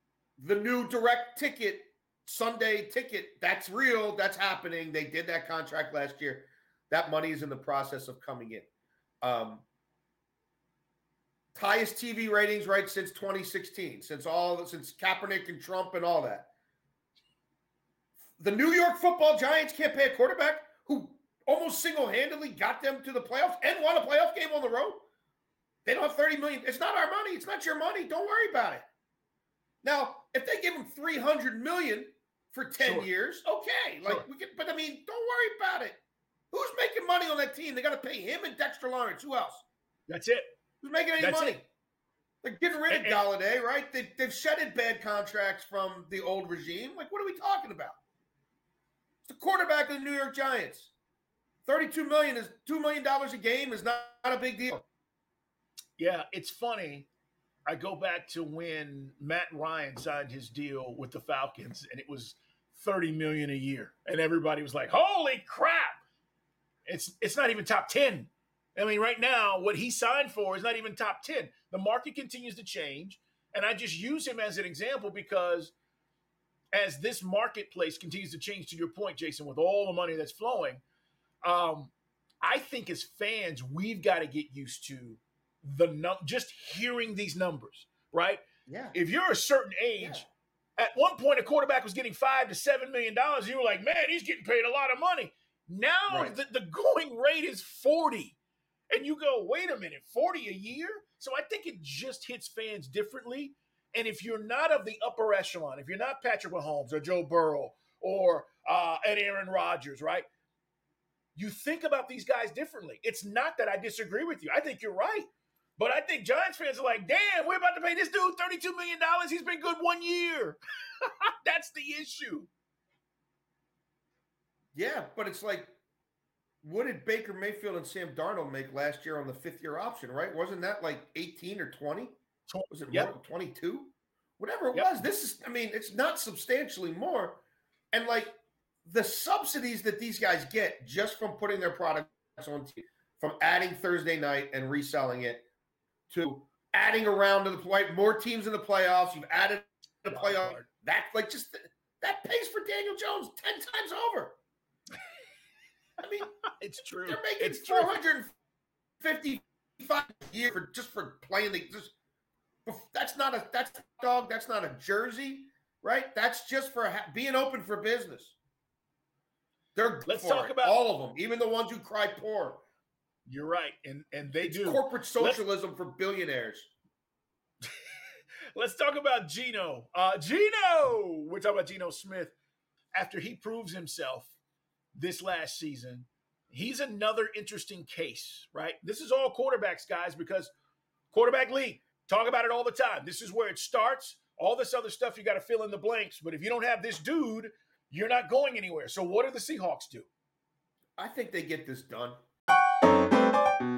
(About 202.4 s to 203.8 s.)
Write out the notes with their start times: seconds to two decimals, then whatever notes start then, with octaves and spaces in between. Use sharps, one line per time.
202.48 F#5 G5 C#6 F#6
202.82 F#2 C4 D#4 A4 C#5
203.11 G3 A3 C4 G4 B4
203.33 C5 D5 G#5 D6
203.46 G5
203.60 B2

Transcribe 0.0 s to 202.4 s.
the new direct ticket Sunday ticket, that's real. That's happening. They did that contract last year. That money is in the process of coming in. Um, highest TV ratings right since 2016, since all since Kaepernick and Trump and all that. The New York Football Giants can't pay a quarterback who almost single-handedly got them to the playoffs and won a playoff game on the road. They don't have 30 million. It's not our money. It's not your money. Don't worry about it. Now, if they give him 300 million for 10 Sure. years, okay. Like Sure. we can, but I mean, don't worry about it. Who's making money on that team? They got to pay him and Dexter Lawrence. Who else? That's it. Who's making any That's money? it. They're getting rid of And- Golladay, right? They, they've shedded bad contracts from the old regime. Like, what are we talking about? It's the quarterback of the New York Giants. Thirty-two million is two million dollars a game is not, not a big deal. Yeah, it's funny. I go back to when Matt Ryan signed his deal with the Falcons, and it was thirty million a year, and everybody was like, "Holy crap!" It's it's not even top ten. I mean, right now, what he signed for is not even top ten. The market continues to change, and I just use him as an example because as this marketplace continues to change, to your point, Jason, with all the money that's flowing, um, I think as fans, we've got to get used to the num- just hearing these numbers, right? Yeah. If you're a certain age, at one point a quarterback was getting five to seven million dollars. You were like, man, he's getting paid a lot of money. Now Right. the, the going rate is 40. And you go, wait a minute, 40 a year? So I think it just hits fans differently. And if you're not of the upper echelon, if you're not Patrick Mahomes or Joe Burrow or uh, Ed Aaron Rodgers, right? You think about these guys differently. It's not that I disagree with you. I think you're right. But I think Giants fans are like, damn, we're about to pay this dude $32 million. He's been good one year. That's the issue. Yeah, but it's like, what did Baker Mayfield and Sam Darnold make last year on the fifth year option, right? Wasn't that like 18 or 20? Was it Yep. more 22? Whatever it Yep. was. This is, I mean, it's not substantially more. And like the subsidies that these guys get just from putting their products on TV, from adding Thursday night and reselling it to adding around to the play, more teams in the playoffs. You've added the playoff. That like just that pays for Daniel Jones 10 times over. I mean, It's true. they're making it's true. four hundred fifty-five a year for just for playing the. Just, that's not a that's a dog. That's not a jersey, right? That's just for ha- being open for business. They're Let's talk it. about- all of them, even the ones who cry poor. You're right, and and they It's do. corporate socialism for billionaires. Let's talk about Geno. Uh, Geno, we're talking about Geno Smith. After he proves himself this last season, he's another interesting case, right? This is all quarterbacks, guys, because quarterback league, talk about it all the time. This is where it starts. All this other stuff, you got to fill in the blanks. But if you don't have this dude, you're not going anywhere. So what do the Seahawks do? I think they get this done